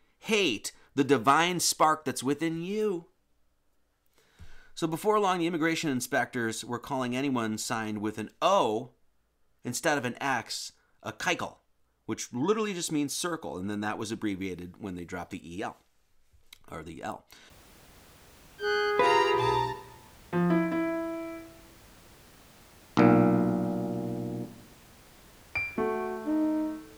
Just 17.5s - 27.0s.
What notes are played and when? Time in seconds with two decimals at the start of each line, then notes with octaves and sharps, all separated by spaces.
18.60 G#4 F#6 G6
18.99 F4 G4 B4 F5 A#5 B5
19.37 B1 A5 A#5
20.33 F3
20.50 E4
20.72 E4
22.97 B1 A#2
25.55 D7
25.78 A3 F#4
26.27 D#4